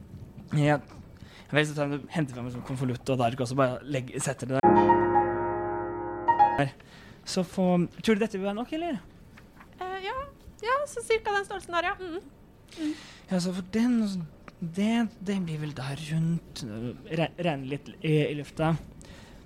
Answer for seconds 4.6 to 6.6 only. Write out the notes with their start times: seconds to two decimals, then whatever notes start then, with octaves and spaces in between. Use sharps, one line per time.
4.63 A#1 G#2 F3 G#5
4.76 A#5
4.89 A#5
5.01 A#5
5.14 G#5
6.28 A#5
6.39 G#5